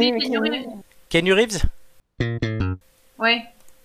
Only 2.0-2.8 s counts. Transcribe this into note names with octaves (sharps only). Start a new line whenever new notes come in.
A#2
A2
F#2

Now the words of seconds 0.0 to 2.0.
Oui, mais Kenny Kenny- Reeves. Kenny Reeves?